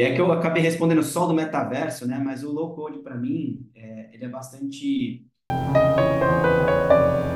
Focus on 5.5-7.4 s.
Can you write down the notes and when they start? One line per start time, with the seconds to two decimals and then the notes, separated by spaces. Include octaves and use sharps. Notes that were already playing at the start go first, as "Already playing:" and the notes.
Already playing: F1 E2 G5
5.67 C#3
5.75 D#5
5.98 E3 C#5
6.21 C5
6.28 E2
6.44 B4
6.60 E2
6.68 C#5
6.90 F1 D5